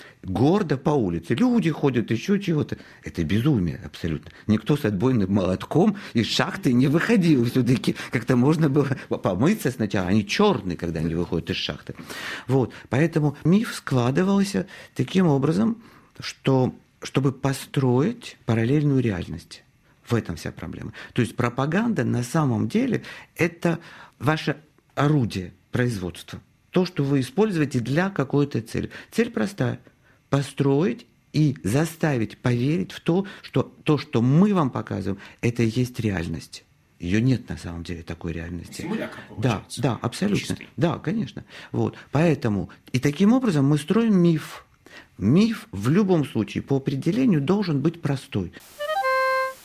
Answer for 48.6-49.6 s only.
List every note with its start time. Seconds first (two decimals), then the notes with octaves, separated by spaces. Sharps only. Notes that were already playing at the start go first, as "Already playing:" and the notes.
48.80 D5
48.88 D#5
48.95 G5
49.03 C5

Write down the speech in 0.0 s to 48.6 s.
гордо по улице. Люди ходят, еще чего-то. Это безумие абсолютно. Никто с отбойным молотком из шахты не выходил. Все-таки как-то можно было помыться сначала. Они черные, когда они выходят из шахты. Вот. Поэтому миф складывался таким образом, что чтобы построить параллельную реальность. В этом вся проблема. То есть пропаганда на самом деле это ваше орудие производства. То, что вы используете для какой-то цели. Цель простая– построить и заставить поверить в то, что то, что мы вам показываем, это и есть реальность. Ее нет на самом деле такой реальности. Симулятор Да, да, абсолютно. Чистый. Да, конечно. Вот. Поэтому и таким образом мы строим миф. Миф в любом случае по определению должен быть простой.